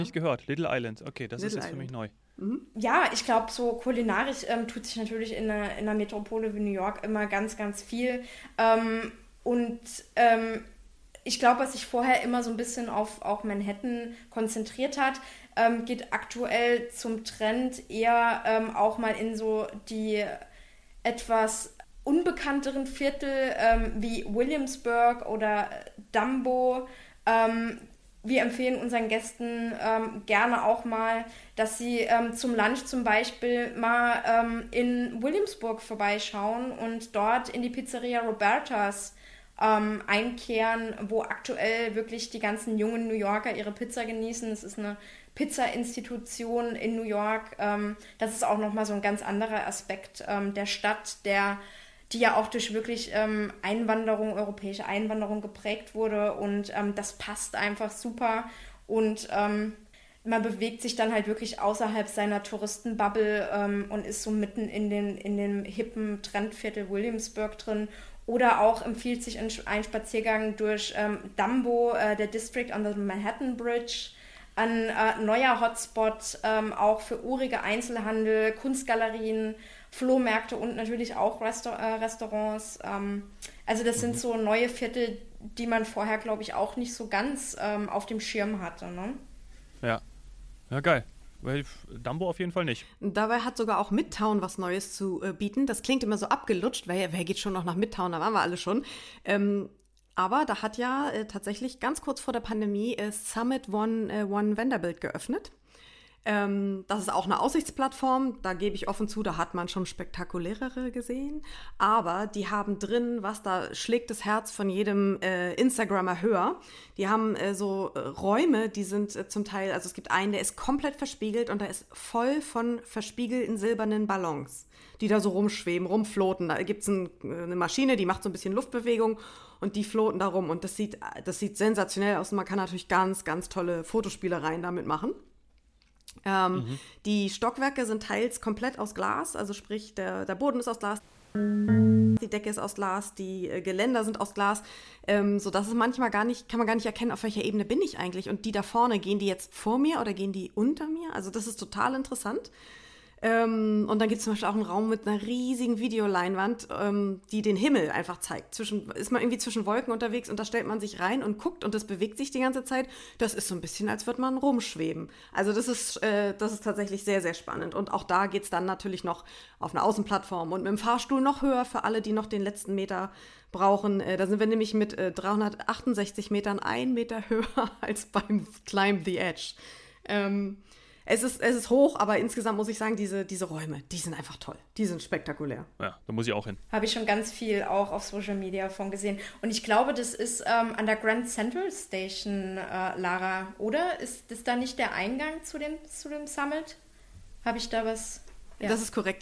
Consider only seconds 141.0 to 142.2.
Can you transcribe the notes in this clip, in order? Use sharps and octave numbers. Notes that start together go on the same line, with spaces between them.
G#3
A2 A3